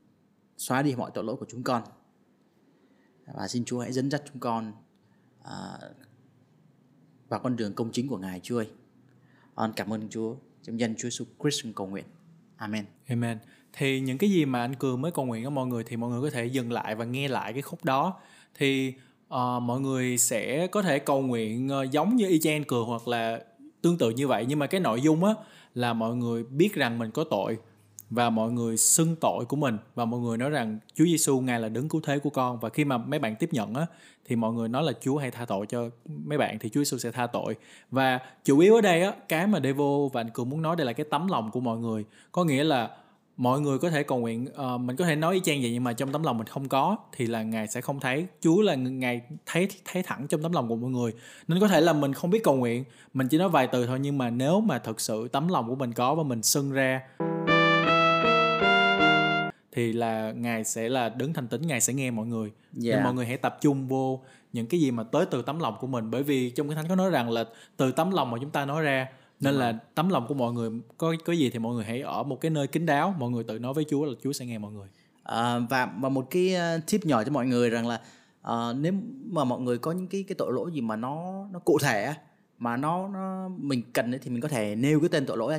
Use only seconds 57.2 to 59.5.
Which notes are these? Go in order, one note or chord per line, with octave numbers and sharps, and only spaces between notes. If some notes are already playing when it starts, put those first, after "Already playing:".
Already playing: E3 G3
E3 D5
E3 E5
A#3 E5
G3 F5
D#3 F5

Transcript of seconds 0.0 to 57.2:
xóa đi mọi tội lỗi của chúng con và xin Chúa hãy dẫn dắt chúng con uh, vào con đường công chính của Ngài Chúa ơi. Con cảm ơn Chúa trong danh Chúa Jesus Christ cầu nguyện. Amen. Amen. Thì những cái gì mà anh Cường mới cầu nguyện với mọi người thì mọi người có thể dừng lại và nghe lại cái khúc đó. Thì uh, mọi người sẽ có thể cầu nguyện uh, giống như y chang Cường hoặc là tương tự như vậy. Nhưng mà cái nội dung á là mọi người biết rằng mình có tội và mọi người xưng tội của mình. Và mọi người nói rằng Chúa Giêsu ngài là đấng cứu thế của con. Và khi mà mấy bạn tiếp nhận á thì mọi người nói là Chúa hay tha tội cho mấy bạn thì Chúa Giêsu sẽ tha tội. Và chủ yếu ở đây á cái mà Devo và anh Cường muốn nói đây là cái tấm lòng của mọi người. Có nghĩa là mọi người có thể cầu nguyện uh, mình có thể nói y chang vậy nhưng mà trong tấm lòng mình không có thì là ngài sẽ không thấy. Chúa là ngài thấy thấy thẳng trong tấm lòng của mọi người. Nên có thể là mình không biết cầu nguyện mình chỉ nói vài từ thôi nhưng mà nếu mà thật sự tấm lòng của mình có và mình xưng ra